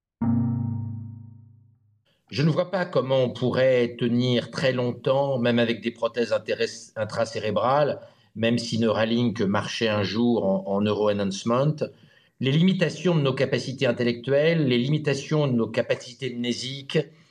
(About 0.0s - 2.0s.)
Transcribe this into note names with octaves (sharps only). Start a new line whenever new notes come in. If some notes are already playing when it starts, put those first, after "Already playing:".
G#2 C3 A#3